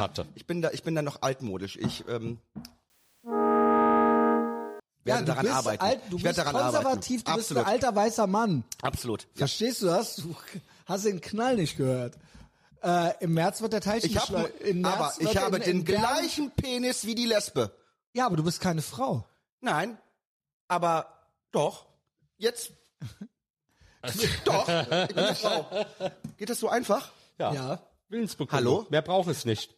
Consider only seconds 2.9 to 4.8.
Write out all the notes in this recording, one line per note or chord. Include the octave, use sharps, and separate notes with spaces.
A#3 D#4 G#4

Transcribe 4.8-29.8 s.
werde du daran bist arbeiten. alt, du ich werde bist daran konservativ, arbeiten. du bist Absolut. ein alter weißer Mann. Absolut. Verstehst du das? Du hast den Knall nicht gehört. Äh, Im März wird der Teich Ich März aber ich habe in- den in Bern- gleichen Penis wie die Lesbe. Ja, aber du bist keine Frau. Nein, aber doch. Jetzt. doch. Ich bin eine Frau. Geht das so einfach? Ja. Ja. Willensbekundung. Hallo? Mehr braucht es nicht.